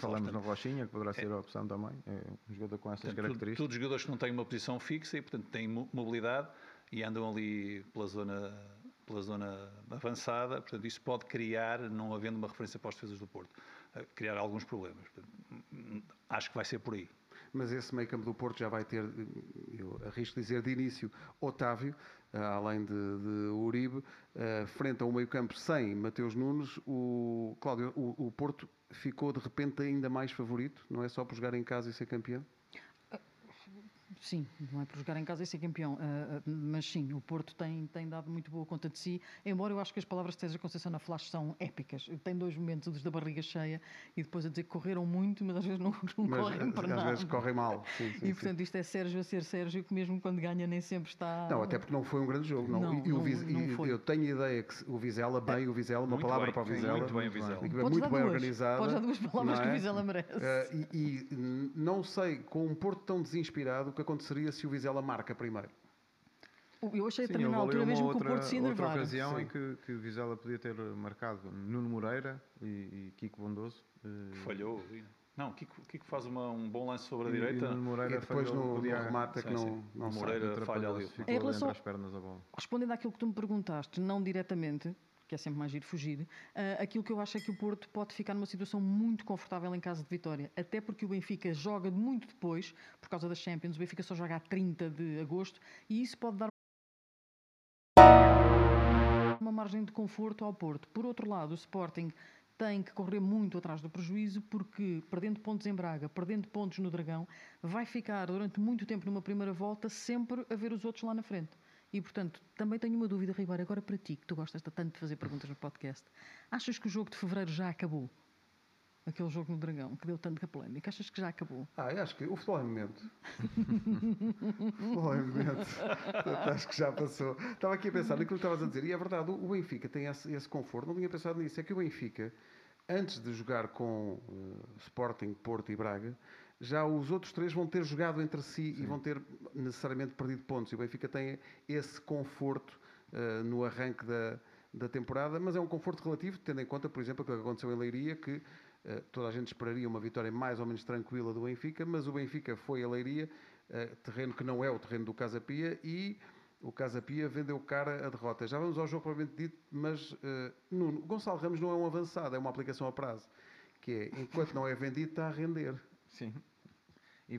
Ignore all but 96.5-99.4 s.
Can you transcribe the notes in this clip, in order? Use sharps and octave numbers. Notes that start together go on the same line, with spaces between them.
C#2 A#2 F3 E4 D5 D#5 F#5 A#5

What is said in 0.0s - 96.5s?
Falamos na Rochinha, que poderá ser é. a opção também. É um jogador com essas portanto, características. Todos jogadores que não têm uma posição fixa e, portanto, têm mobilidade e andam ali pela zona, pela zona avançada. Portanto, isso pode criar, não havendo uma referência para os defesas do Porto, criar alguns problemas. Acho que vai ser por aí mas esse meio campo do Porto já vai ter, eu arrisco dizer de início, Otávio, eh, além de, de Uribe, eh, frente a um meio campo sem Mateus Nunes, o, Cláudio, o, o Porto ficou de repente ainda mais favorito, não é só por jogar em casa e ser campeão? Sim, não é por jogar em casa e ser campeão, uh, mas sim, o Porto tem, tem dado muito boa conta de si, embora eu acho que as palavras de César Conceição na Flash são épicas. Tem dois momentos, os da barriga cheia e depois a dizer que correram muito, mas às vezes não, não mas, correm para às nada. Às vezes correm mal. Sim, sim, e portanto sim. isto é Sérgio a ser Sérgio, que mesmo quando ganha nem sempre está... Não, até porque não foi um grande jogo. Não. não, e, não, Viz... não foi. Eu tenho a ideia que o Vizela, bem o Vizela, uma palavra bem, para o Vizela. Muito bem o Vizela. Muito bem organizado. Podes dar duas palavras é? que o Vizela merece. Uh, e, e não sei, com um Porto tão desinspirado, que aconteceria se o Vizela ela marca primeiro. Eu achei Sim, também na altura mesmo outra, que o Porto se enervar. outra ocasião Sim. em que, que o Vizela podia ter marcado Nuno Moreira e, e Kiko Bondoso. Eh, Falhou. Não, Kiko, Kiko faz uma, um bom lance sobre a e, direita. E, Moreira e depois no, no remate que não, não Moreira falha ali. Em relação, respondendo àquilo que tu me perguntaste, não diretamente, porque é sempre mais giro fugir. Uh, aquilo que eu acho é que o Porto pode ficar numa situação muito confortável em caso de vitória, até porque o Benfica joga muito depois, por causa das Champions, o Benfica só joga a 30 de agosto, e isso pode dar